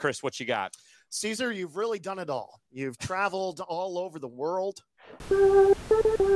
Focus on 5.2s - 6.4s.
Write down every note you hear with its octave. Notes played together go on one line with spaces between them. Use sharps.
G4
A4
A4
G4